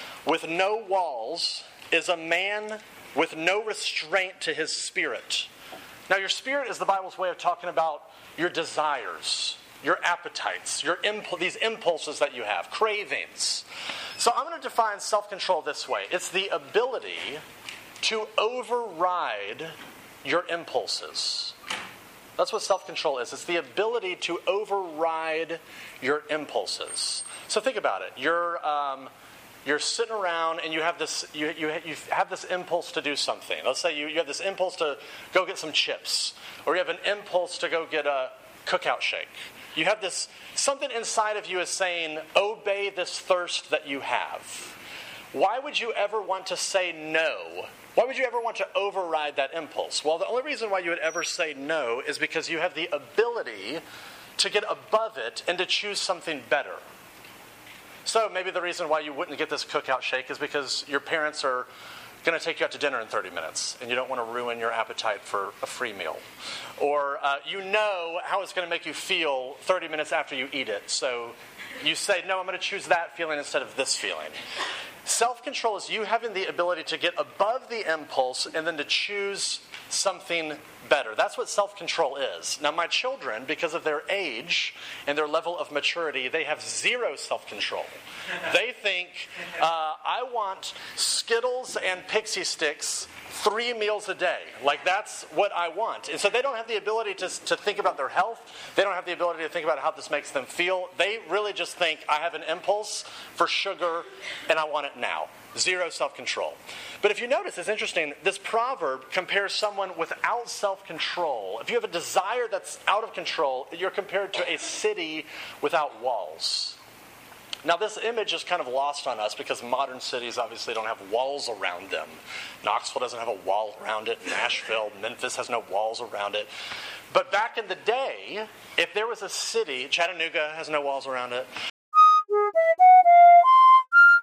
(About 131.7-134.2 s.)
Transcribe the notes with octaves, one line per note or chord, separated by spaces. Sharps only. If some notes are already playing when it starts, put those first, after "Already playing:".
D#6
G#4
E5
F#5
F5
C6
F6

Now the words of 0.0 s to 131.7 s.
with no walls is a man with no restraint to his spirit. Now, your spirit is the Bible's way of talking about your desires, your appetites, your these impulses that you have, cravings. So I'm going to define self control this way it's the ability to override your impulses. That's what self control is. It's the ability to override your impulses. So think about it. You're, um, you're sitting around and you have this you, you, you have this impulse to do something. Let's say you, you have this impulse to go get some chips, or you have an impulse to go get a cookout shake. You have this something inside of you is saying, obey this thirst that you have. Why would you ever want to say no? Why would you ever want to override that impulse? Well, the only reason why you would ever say no is because you have the ability to get above it and to choose something better. So maybe the reason why you wouldn't get this cookout shake is because your parents are going to take you out to dinner in 30 minutes and you don't want to ruin your appetite for a free meal. Or uh, you know how it's going to make you feel 30 minutes after you eat it, so you say, No, I'm going to choose that feeling instead of this feeling. Self control is you having the ability to get above the impulse and then to choose something better. That's what self control is. Now, my children, because of their age and their level of maturity, they have zero self control. They think, uh, I want Skittles and Pixy Stix three meals a day. Like that's what I want. And so they don't have the ability to, to think about their health. They don't have the ability to think about how this makes them feel. They really just think, I have an impulse for sugar and I want it now. Zero self control. But if you notice, it's interesting, this proverb compares someone without self control. If you have a desire that's out of control, you're compared to a city without walls. Now, this image is kind of lost on us because modern cities obviously don't have walls around them. Knoxville doesn't have a wall around it, Nashville, Memphis has no walls around it. But back in the day, if there was a city, Chattanooga has no walls around it.